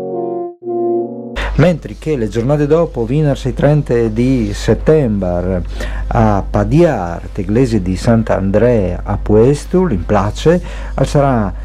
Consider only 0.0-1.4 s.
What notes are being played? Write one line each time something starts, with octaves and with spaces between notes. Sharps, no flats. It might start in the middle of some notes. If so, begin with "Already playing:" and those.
Already playing: C#3 F#3 A#3
F4
B2 A#3 C#4 F4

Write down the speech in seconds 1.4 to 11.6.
Mentre che le giornate dopo, venerdì 30 di settembre, a Padiar, iglesia di Sant'Andrea a Puestul, in Place, sarà